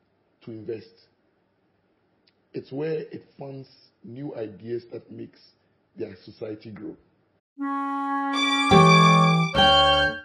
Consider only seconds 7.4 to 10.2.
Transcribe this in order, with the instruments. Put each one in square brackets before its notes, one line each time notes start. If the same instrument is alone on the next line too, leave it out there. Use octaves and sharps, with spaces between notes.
[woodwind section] C#4
[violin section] D6
[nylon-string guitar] E3 G4 G5 [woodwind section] G#3 A4 C#5
[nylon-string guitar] D2 G5 [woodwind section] C#5 [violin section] F6 G6